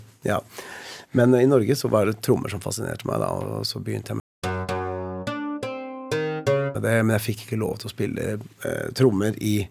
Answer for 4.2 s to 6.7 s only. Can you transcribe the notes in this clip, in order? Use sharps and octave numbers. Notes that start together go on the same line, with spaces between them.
F#2
F#2
D4
C4
D#3
C#3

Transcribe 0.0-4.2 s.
og- Ja. Men i Norge så var det trommer som fascinerte meg, da, og så begynte jeg